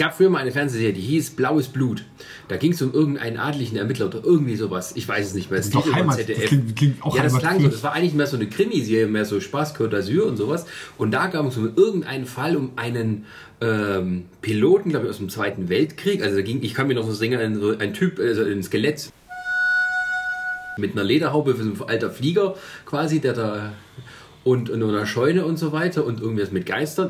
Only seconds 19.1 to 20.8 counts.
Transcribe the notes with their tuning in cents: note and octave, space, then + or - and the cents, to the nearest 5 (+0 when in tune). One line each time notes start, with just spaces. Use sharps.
F#5 -15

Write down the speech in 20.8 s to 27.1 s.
mit einer Lederhaube für so ein alter Flieger quasi, der da und in einer Scheune und so weiter und irgendwas mit Geistern.